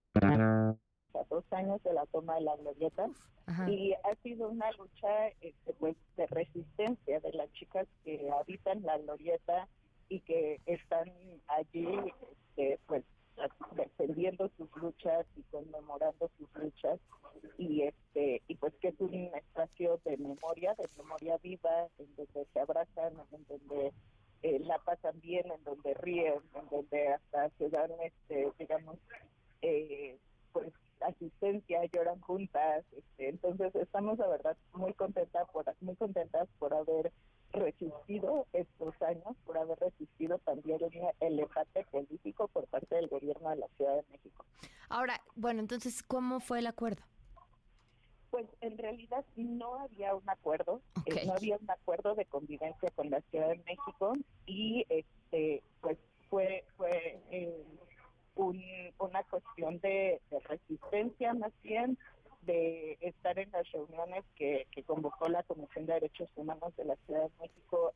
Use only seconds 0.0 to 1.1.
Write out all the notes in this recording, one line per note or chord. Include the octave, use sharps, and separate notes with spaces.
G#2
G2
D3
A2